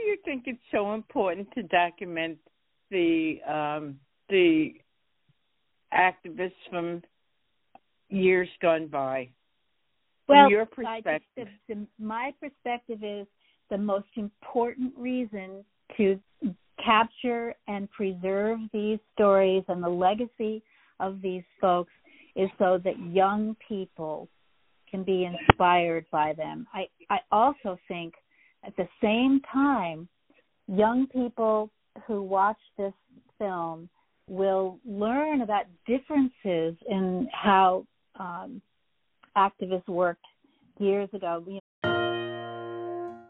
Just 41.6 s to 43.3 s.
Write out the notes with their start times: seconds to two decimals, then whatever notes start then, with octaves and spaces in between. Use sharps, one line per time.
41.84 A#2 F4 D#5 F6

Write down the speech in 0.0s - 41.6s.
you think it's so important to document the um, the activists from years gone by? Well, your perspective, the, the, my perspective is the most important reason to capture and preserve these stories and the legacy of these folks is so that young people can be inspired by them. I, I also think at the same time, young people who watch this film will learn about differences in how um, activists worked years ago. You